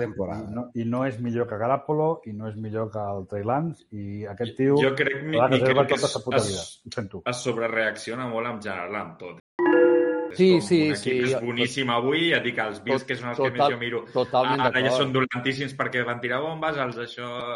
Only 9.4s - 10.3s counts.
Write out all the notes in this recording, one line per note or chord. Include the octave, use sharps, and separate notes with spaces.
F4
D#4
B4